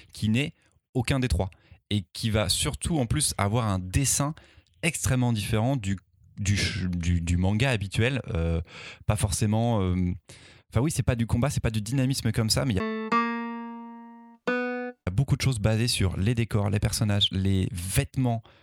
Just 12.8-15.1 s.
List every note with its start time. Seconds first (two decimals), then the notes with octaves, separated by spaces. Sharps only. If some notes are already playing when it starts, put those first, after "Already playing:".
Already playing: A3
13.12 A#3
14.47 B3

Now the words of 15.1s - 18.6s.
a beaucoup de choses basées sur les décors, les personnages, les vêtements,